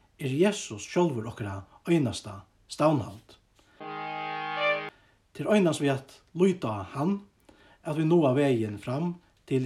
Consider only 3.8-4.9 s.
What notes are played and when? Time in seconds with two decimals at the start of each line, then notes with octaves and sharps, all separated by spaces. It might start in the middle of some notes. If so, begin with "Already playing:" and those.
Already playing: D#3 G#3
4.57 D5